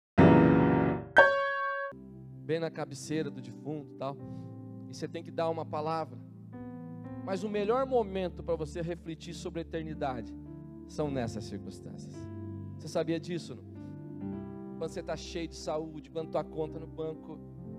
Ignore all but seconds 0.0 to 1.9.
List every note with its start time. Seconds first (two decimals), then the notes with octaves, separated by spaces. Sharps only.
0.18 C2 F#2 A#2 C#3 E3 F#3
1.17 C#5 G6